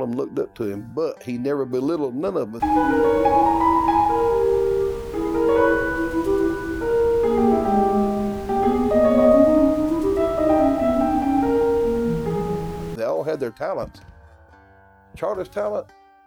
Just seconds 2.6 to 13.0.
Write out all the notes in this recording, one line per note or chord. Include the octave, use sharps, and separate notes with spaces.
D#4 G#5
D#4 B4
C#4
A#4
D#4 C#5
E4
G#5
E4
A#5
B5
A#5
G#5
A#4
G4
E4 G#4
A#4
C#5
B4
E4
E4
G4
E4
A#4
A#3 G#4
G4
E4
G#3 G4
G#3
A#3 G4
B3 G#4
B3
A#3 D#5
C#5
B3
D#5
C#4
D#4
C#4
D#4
E4
G4
E4 E5
D#4 D#5
G5
C#4 E5
B3 E5
C#4
D#4 G5
D#4
C#4 G5
A#4
A#3
E3
E3 G#4
G3
E3